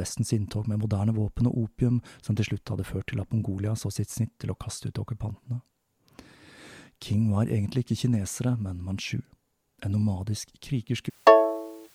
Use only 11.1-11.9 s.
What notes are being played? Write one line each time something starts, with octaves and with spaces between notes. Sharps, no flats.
E4 A4 C#5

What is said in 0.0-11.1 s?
Vestens inntog med moderne våpen og opium, som til slutt hadde ført til at Mongolia så sitt snitt til å kaste ut okkupantene. King var egentlig ikke kinesere, men manchu en nomadisk krigersk